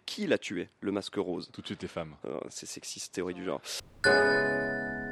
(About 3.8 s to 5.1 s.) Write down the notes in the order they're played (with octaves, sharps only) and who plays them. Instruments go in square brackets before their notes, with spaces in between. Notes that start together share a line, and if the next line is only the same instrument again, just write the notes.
[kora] C#3 G#3 B3 E4 [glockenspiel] F#6 A6